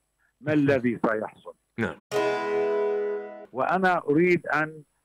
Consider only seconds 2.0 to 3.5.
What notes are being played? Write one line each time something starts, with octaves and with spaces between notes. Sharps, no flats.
G#3 B3 E4